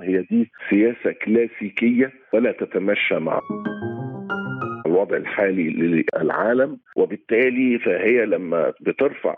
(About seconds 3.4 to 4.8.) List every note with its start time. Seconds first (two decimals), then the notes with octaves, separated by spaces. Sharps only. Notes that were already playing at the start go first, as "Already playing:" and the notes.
Already playing: C#6
3.49 G#3
3.65 G#3 G6
3.82 A#2
3.98 C3
4.13 G3
4.30 G3 F6
4.45 C3
4.61 A#2 D#6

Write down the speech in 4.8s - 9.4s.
الوضع الحالي للعالم. وبالتالي فهي لما بترفع